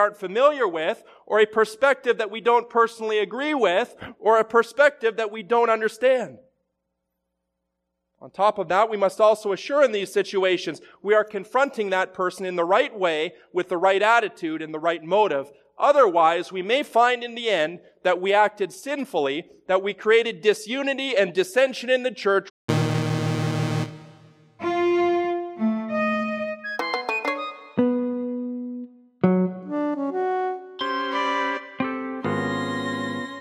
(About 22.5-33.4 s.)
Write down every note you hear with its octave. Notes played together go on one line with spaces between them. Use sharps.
A#2 D#3
F4
A3
D#5
G#6
E3 C6
B3
A3 D#7
D4 C#5 C7
D#6
B3
F#3
D4
C#4
F#4
C#4 G4 C5 C6
D5 B5
C4 G4 A4
G#1 B3 C#4 F4 C6 A#6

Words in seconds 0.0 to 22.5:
aren't familiar with or a perspective that we don't personally agree with or a perspective that we don't understand. On top of that, we must also assure in these situations we are confronting that person in the right way with the right attitude and the right motive. Otherwise, we may find in the end that we acted sinfully, that we created disunity and dissension in the church